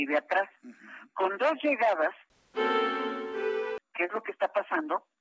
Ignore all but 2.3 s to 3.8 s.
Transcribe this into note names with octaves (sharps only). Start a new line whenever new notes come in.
A#3 C4 C#4 F#4 A4 A#4
G4 A4 B4